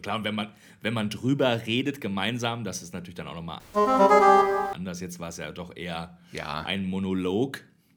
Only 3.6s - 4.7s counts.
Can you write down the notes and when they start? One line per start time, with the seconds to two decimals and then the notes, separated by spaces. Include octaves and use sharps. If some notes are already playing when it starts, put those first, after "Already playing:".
3.75 G#3
3.87 C4
3.98 G3
4.10 G#4
4.21 G4